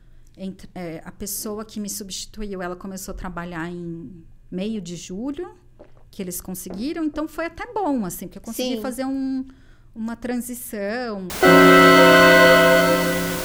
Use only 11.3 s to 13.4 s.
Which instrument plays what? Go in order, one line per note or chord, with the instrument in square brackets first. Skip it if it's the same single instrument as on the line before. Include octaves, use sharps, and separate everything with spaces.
[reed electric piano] F3 C#4 F#4 [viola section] D#4 C5 [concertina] E5 F#6